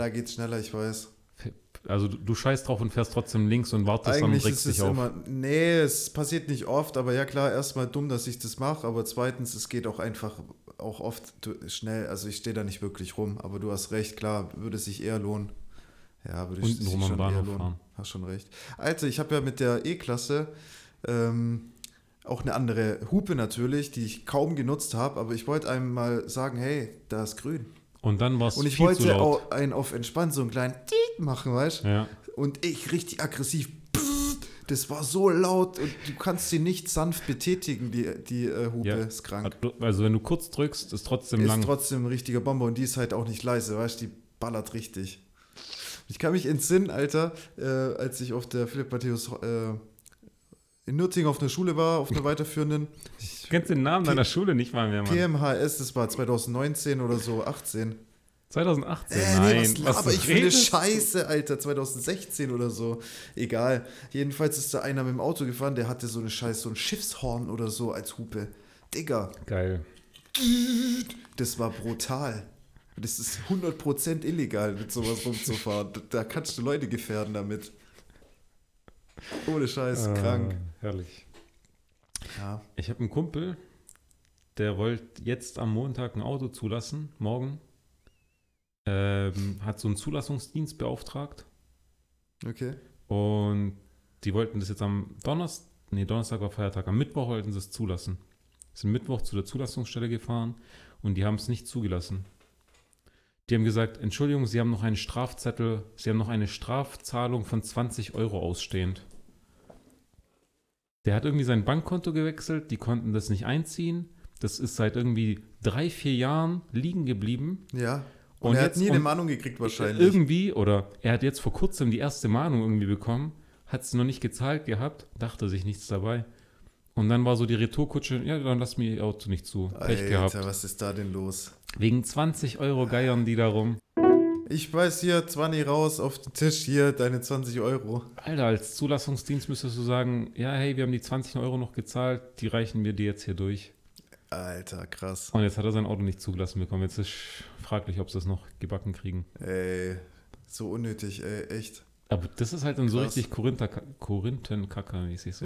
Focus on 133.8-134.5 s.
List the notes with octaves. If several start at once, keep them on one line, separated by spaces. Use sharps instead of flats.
E4
F#4
E4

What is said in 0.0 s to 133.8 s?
da geht's schneller, ich weiß. also du, du scheißt drauf und fährst trotzdem links und wartest Eigentlich und ist regst es dich auf. immer, nee, es passiert nicht oft, aber ja klar, erstmal dumm, dass ich das mache, aber zweitens, es geht auch einfach auch oft schnell, also ich stehe da nicht wirklich rum, aber du hast recht, klar, würde sich eher lohnen. Ja, würde Unten sich rum am schon eher Bahnhof lohnen. fahren. Hast schon recht. Alter, ich habe ja mit der E-Klasse ähm, auch eine andere Hupe natürlich, die ich kaum genutzt habe, aber ich wollte einem mal sagen, hey, da ist grün. Und dann war es Und ich viel zu wollte auch einen auf entspannt so einen kleinen Tiet machen, weißt du? Ja. Und ich richtig aggressiv. Das war so laut und du kannst sie nicht sanft betätigen, die, die äh, Hupe Ja. ist krank. Also wenn du kurz drückst, ist trotzdem Ist lang. trotzdem ein richtiger Bomber und die ist halt auch nicht leise, weißt du, die ballert richtig. Ich kann mich entsinnen, Alter, äh, als ich auf der Philipp Matthäus äh, in Nürtingen auf einer Schule war, auf einer weiterführenden. Du kennst den Namen deiner Schule nicht mal mehr, Mann. PMHS, das war 2019 oder so, 18. 2018, Äh, nein. nee, was ich für eine redest du? Scheiße, Alter, 2016 oder so. Egal. Jedenfalls ist da einer mit dem Auto gefahren, der hatte so eine Scheiße, so ein Schiffshorn oder so als Hupe. Digga, Geil. das war brutal. Das ist 100% illegal, mit sowas rumzufahren. Da kannst du Leute gefährden damit. Ohne Scheiß, krank. Ah, herrlich. Ja. Ich habe einen Kumpel, der wollte jetzt am Montag ein Auto zulassen, morgen. Ähm, hat so einen Zulassungsdienst beauftragt Okay. und die wollten das jetzt am Donnerstag, nee, Donnerstag war Feiertag, am Mittwoch wollten sie es zulassen. Sind Mittwoch zu der Zulassungsstelle gefahren und die haben es nicht zugelassen. Die haben gesagt, Entschuldigung, Sie haben noch einen Strafzettel, Sie haben noch eine Strafzahlung von 20 Euro ausstehend. Der hat irgendwie sein Bankkonto gewechselt, die konnten das nicht einziehen. Das ist seit irgendwie drei, vier Jahren liegen geblieben. Ja. Und, Und er hat nie eine Mahnung gekriegt wahrscheinlich. Irgendwie, oder er hat jetzt vor kurzem die erste Mahnung irgendwie bekommen, hat es noch nicht gezahlt gehabt, dachte sich nichts dabei. Und dann war so die Retourkutsche, ja, dann lass mir ihr Auto nicht zu. Pech Alter, gehabt. was ist da denn los? Wegen 20 Euro geiern die darum.